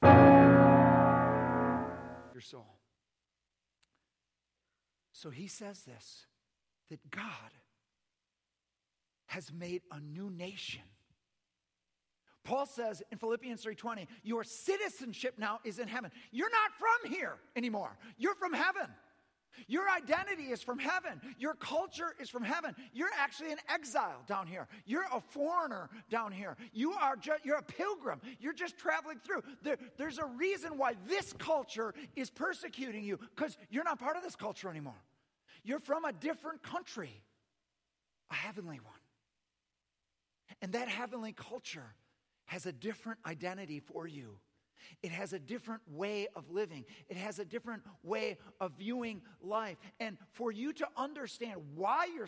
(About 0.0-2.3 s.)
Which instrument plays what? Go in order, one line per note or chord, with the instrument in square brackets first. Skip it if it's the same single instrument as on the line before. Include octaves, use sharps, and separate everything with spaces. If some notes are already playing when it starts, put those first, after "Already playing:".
[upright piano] B1 F2 B2 C#4 G#5 D6